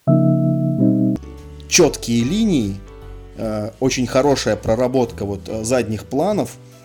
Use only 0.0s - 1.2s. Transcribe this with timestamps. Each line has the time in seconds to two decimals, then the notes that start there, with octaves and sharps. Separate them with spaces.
0.07 C#3 F3 A#3 D#4 E5
0.78 B2 G3 C4 D#4